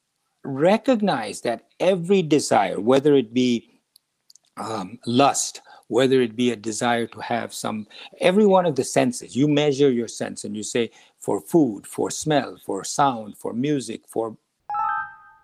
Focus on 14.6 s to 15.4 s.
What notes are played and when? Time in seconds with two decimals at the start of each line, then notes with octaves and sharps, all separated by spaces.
14.70 G#5
14.74 E6
14.79 A5
14.84 D#6
14.89 G6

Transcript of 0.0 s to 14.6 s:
Recognize that every desire, whether it be um, lust, whether it be a desire to have some, every one of the senses, you measure your sense and you say for food, for smell, for sound, for music, for